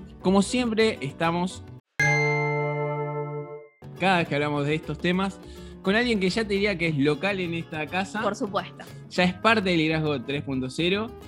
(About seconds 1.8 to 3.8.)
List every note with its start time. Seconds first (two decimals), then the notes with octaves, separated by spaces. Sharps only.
2.00 D3 F4 A4 D5 G#5 C7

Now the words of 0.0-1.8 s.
Como siempre, estamos